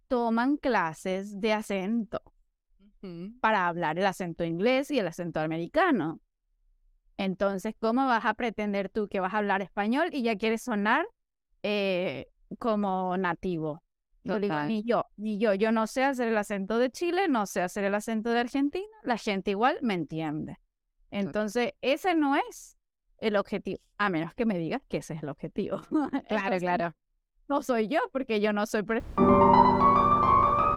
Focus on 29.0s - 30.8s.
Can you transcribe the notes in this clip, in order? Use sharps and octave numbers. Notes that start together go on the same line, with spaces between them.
E2 B2 G3 D6
C6
A#5
B5
B5
C#6
D6
D6
C6
C#6
D6
D#6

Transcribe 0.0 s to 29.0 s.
toman clases de acento para hablar el acento inglés y el acento americano. Entonces, ¿cómo vas a pretender tú que vas a hablar español y ya quieres sonar eh, como nativo? ni yo, ni yo. Yo no sé hacer el acento de Chile, no sé hacer el acento de Argentina. La gente igual me entiende. Entonces, ese no es el objetivo, a menos que me digas que ese es el objetivo. Claro, claro. No soy yo, porque yo no soy